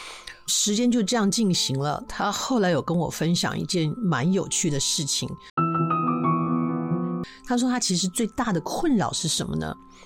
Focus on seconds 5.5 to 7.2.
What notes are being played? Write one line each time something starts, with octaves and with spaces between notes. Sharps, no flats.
E3 E6
E3 E6
D#6
B3
D6
E3 C#6
B3
B3
F3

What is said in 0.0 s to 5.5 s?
时间就这样进行了。他后来有跟我分享一件蛮有趣的事情，